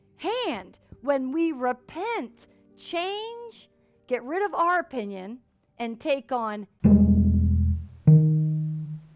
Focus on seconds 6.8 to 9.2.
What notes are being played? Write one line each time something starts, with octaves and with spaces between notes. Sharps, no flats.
E1 G3 G#3
D#3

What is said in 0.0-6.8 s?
Hand. When we repent, change, get rid of our opinion, and take on